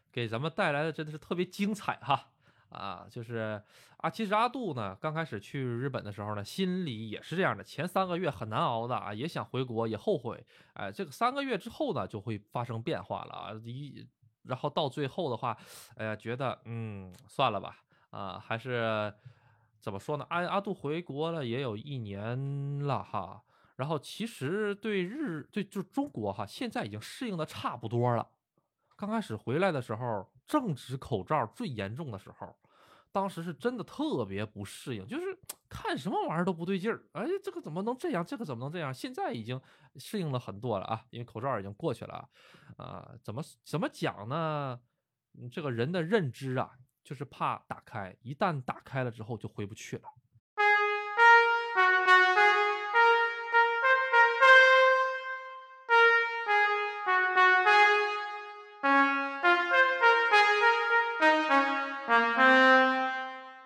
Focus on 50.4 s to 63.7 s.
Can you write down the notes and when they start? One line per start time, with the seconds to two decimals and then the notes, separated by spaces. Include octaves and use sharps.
50.59 G#4
51.18 A#4
51.76 F#4
52.07 F#4
52.36 G#4
52.94 A#4
53.53 A#4
53.83 C5
54.13 A#4
54.41 C5
55.90 A#4
56.48 G#4
57.07 F#4
57.36 F#4
57.66 G#4
58.84 C#4
59.44 F4
59.72 C5
60.02 A#4
60.32 G#4
60.61 A#4
60.90 A#4
61.21 D#4
61.50 C#4
62.09 A#3
62.38 C4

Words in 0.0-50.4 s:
给咱们带来的真的是特别精彩哈啊，就是啊，其实阿杜呢，刚开始去日本的时候呢，心里也是这样的，前三个月很难熬的啊，也想回国，也后悔，哎，这个三个月之后呢，就会发生变化了啊，一然后到最后的话，哎呀，觉得嗯，算了吧，啊，还是怎么说呢？阿阿杜回国了也有一年了哈。然后其实对日对就中国哈，现在已经适应的差不多了。刚开始回来的时候，正值口罩最严重的时候，当时是真的特别不适应，就是看什么玩意儿都不对劲儿。哎，这个怎么能这样？这个怎么能这样？现在已经适应了很多了啊，因为口罩已经过去了啊。啊、怎么怎么讲呢？这个人的认知啊，就是怕打开，一旦打开了之后就回不去了